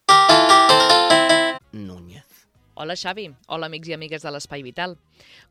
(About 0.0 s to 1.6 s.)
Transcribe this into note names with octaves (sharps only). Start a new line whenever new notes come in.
G4 A#4
E3 F4 A4
G4 A#4
C4 A4 C5
A#4
F4 A4
C4 E4
E4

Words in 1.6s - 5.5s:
Núñez. Hola Xavi, hola amics i amigues de l'Espai Vital.